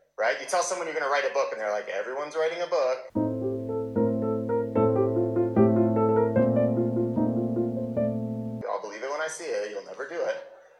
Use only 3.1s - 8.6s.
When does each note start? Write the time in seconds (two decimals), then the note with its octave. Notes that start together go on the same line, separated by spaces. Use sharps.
3.15 A2 A3 C4 D#4
3.42 G4
3.69 A4
3.95 A2 A3 C4 A#4
4.22 A4
4.49 A#4
4.75 A2 A3 C4 A4
4.96 G4
5.16 F4
5.36 F4
5.56 A2 A3 C4 G4
5.76 F4
5.96 A4
6.09 A4
6.16 A#4
6.36 A#2 A3 C4 C5
6.56 D5
6.77 F4
6.96 F4
7.16 A#2 A3 C4 D#4
7.36 F4
7.56 F4
7.76 C5
7.96 A#2 A3 C4 D5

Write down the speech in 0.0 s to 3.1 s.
Right? You tell someone you're going to write a book, and they're like, everyone's writing a book.